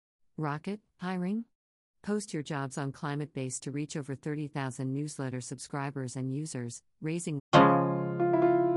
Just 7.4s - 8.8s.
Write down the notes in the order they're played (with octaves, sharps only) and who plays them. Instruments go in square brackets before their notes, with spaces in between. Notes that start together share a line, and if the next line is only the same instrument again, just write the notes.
[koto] C#3 F3 G#3 C#4 [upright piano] F4
[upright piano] F4
E4
F4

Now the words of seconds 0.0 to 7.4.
Rocket, hiring? Post your jobs on Climate Base to reach over 30,000 newsletter subscribers and users, raising